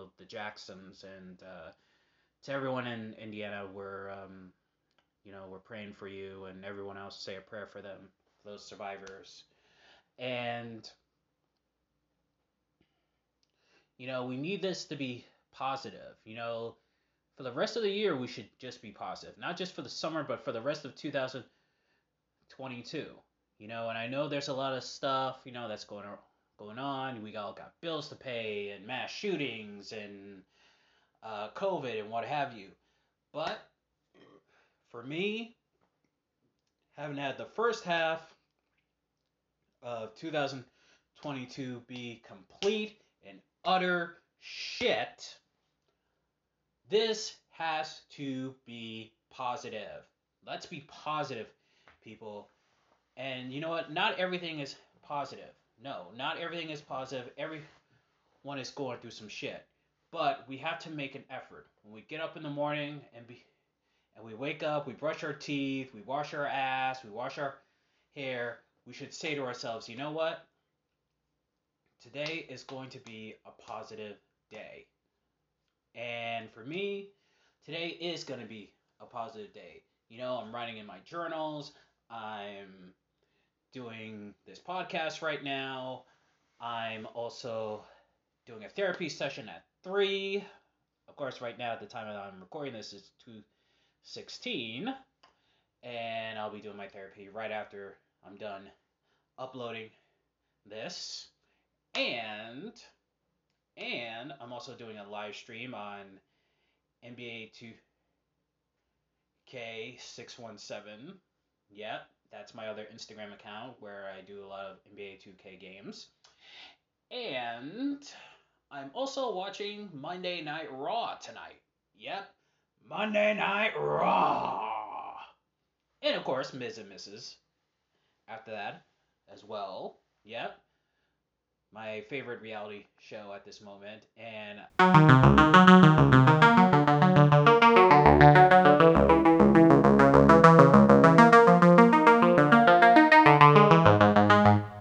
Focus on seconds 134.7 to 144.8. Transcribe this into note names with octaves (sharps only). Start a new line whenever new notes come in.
F#3
D#3
C3
C#2
D#3
F#3
F#3
D#3
C#2
C3
D#3
A#3
F#3
D3
D3
F#3
D3
D3
A#3
A#3
F#3
D3
D2
D3
F#3
F#3
D3
E3
C#2
E3
E3
C#2
E3
C#2
C#2
C#3
C#2
E3
E3
C#3
C#2
C#2
E3
A#3
A#3
F3
F3
A#3
D#4
A#3
F3
D3
A#3
F3
A#3
D#4
D#4
D3
D3
G#3
E3
G#2
G#2
G#2
G#3
G#2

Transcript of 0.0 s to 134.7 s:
of the Jacksons, and uh, to everyone in Indiana, we're um, you know we're praying for you, and everyone else say a prayer for them, for those survivors, and you know we need this to be positive. You know, for the rest of the year, we should just be positive, not just for the summer, but for the rest of 2022. You know, and I know there's a lot of stuff you know that's going on going on. We all got bills to pay and mass shootings and uh, COVID and what have you. But for me, having had the first half of 2022 be complete and utter shit, this has to be positive. Let's be positive, people. And you know what? Not everything is positive. No, not everything is positive. Everyone is going through some shit. But we have to make an effort. When we get up in the morning and be and we wake up, we brush our teeth, we wash our ass, we wash our hair, we should say to ourselves, you know what? Today is going to be a positive day. And for me, today is going to be a positive day. You know, I'm writing in my journals, I'm doing this podcast right now. I'm also doing a therapy session at 3. Of course, right now, at the time that I'm recording this, is 216. And I'll be doing my therapy right after I'm done uploading this. And and I'm also doing a live stream on NBA 2K617. Yeah, that's my other Instagram account where I do a lot of NBA 2K games. And I'm also watching Monday Night Raw tonight. Yep, Monday Night Raw. And of course, Miz and Mrs. After that as well. Yep. My favorite reality show at this moment. And